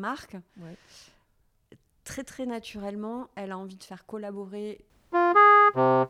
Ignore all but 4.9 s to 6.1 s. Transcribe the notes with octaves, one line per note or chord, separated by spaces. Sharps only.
F4
G#4
C3